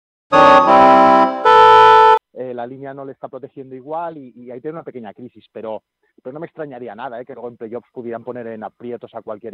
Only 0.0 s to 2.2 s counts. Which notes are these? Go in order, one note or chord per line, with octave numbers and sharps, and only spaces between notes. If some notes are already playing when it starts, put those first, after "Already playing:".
F2 D#3 D4 C#5 D#6
G3 C4 E4
A4 B4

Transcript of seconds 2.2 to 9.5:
eh, la línea no le está protegiendo igual y, ahí tiene una pequeña crisis, pero, pero no me extrañaría nada que luego en playoffs pudieran poner en aprietos a cualquier